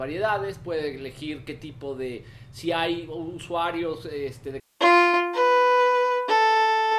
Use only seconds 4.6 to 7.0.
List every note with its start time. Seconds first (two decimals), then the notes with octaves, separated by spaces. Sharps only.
4.81 F4
5.34 B4
6.29 A4